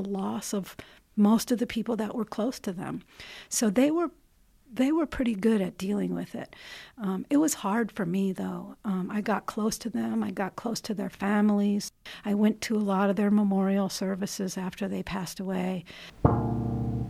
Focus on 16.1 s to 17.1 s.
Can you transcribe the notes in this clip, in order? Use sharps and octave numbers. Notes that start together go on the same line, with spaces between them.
C2 A#2 D3 A#3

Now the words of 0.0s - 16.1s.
loss of most of the people that were close to them. So they were they were pretty good at dealing with it. Um, it was hard for me, though. Um, I got close to them, I got close to their families. I went to a lot of their memorial services after they passed away.